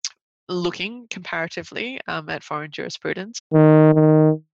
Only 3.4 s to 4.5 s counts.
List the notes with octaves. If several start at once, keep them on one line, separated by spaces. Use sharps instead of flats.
D#3
D#3